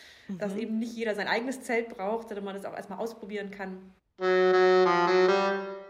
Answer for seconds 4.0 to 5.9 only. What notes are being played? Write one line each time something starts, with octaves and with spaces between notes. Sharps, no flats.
F#3
F#3
F3
F#3
G3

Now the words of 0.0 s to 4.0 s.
mhm. dass eben nicht jeder sein eigenes Zelt braucht, sondern man das auch erstmal ausprobieren kann.